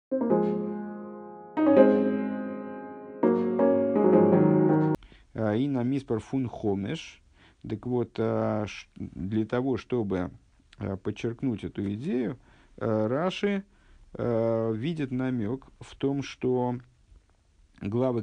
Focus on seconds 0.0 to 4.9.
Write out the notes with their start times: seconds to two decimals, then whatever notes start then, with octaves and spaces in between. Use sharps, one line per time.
0.11 C4
0.21 A#3
0.30 F3 G#3
1.57 D#4
1.66 C#4
1.77 G#3 C4
3.23 F#3 A#3
3.59 A#3 C#4
3.95 G#3
4.04 F#3
4.13 F3 G#3
4.32 D#3 F#3
4.69 D#3 F#3